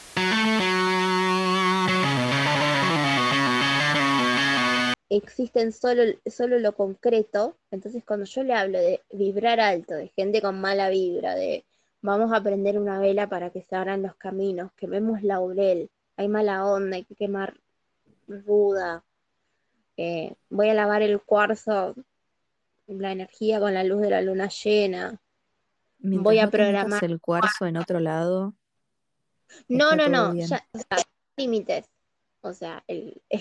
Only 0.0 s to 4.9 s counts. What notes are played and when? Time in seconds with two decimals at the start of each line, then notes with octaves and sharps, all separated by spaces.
0.17 F#3
0.31 A3
0.45 A3
0.60 F#3
1.89 F#3
2.03 C#3
2.17 B2
2.32 C#3
2.46 D3
2.56 C#3
2.61 D3
2.74 C#3
2.82 F#3
2.90 E3
2.96 D3
3.04 C#3
3.17 B2
3.32 C#3
3.47 B2
3.61 C#3
3.80 D3
3.95 D3
4.00 C#3
4.18 B2
4.37 C#3
4.57 B2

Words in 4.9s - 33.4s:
existen solo, solo lo concreto, entonces cuando yo le hablo de vibrar alto, de gente con mala vibra, de vamos a prender una vela para que se abran los caminos, quememos laurel, hay mala onda, hay que quemar ruda, eh, voy a lavar el cuarzo, la energía con la luz de la luna llena, voy a programar el cuarzo en otro lado. No, no, no, ya, límites. O sea, el,